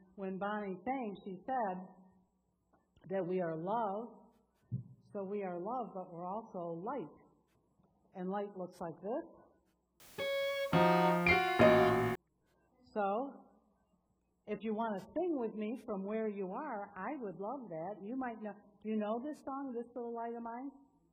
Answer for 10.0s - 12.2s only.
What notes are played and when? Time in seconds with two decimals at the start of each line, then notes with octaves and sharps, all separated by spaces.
10.20 C#5
10.73 F3 D#4 F#4
11.26 F4 F#4 F5 C7 D7
11.59 A1 A#2 F#4 D#5